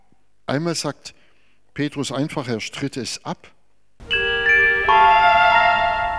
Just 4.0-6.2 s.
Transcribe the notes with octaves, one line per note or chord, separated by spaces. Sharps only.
G4 A#4 G#6 E7 F#7
A6 D7
E5 F5 A5 B5 C#6
A#5 A#6